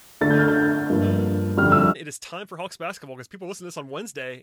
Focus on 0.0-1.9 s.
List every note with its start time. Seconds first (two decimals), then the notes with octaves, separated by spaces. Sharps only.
0.21 D3 A3 D4 A6
0.30 G6
0.39 F6
0.48 G6
0.90 G2 F3 A#3
1.57 F2 D3 G3 F6
1.72 E6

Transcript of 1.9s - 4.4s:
It is time for Hawks basketball because people listen to this on Wednesday,